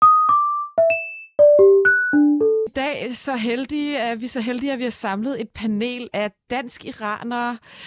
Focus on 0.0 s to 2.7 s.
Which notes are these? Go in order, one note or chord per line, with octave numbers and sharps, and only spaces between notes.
D#6
D6
E5
E7
D5
G4
F#6
D4
A4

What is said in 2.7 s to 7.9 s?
dag så heldige, at vi så heldige, at vi har samlet et panel af dansk-iranere.